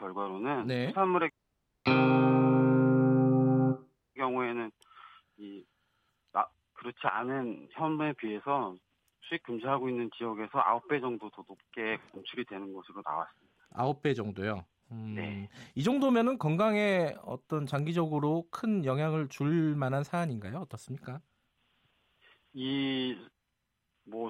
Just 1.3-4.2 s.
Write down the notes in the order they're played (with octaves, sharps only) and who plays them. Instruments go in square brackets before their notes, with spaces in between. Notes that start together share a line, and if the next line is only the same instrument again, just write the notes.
[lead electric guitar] C3 D#3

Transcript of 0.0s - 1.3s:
결과로는 네. 수산물의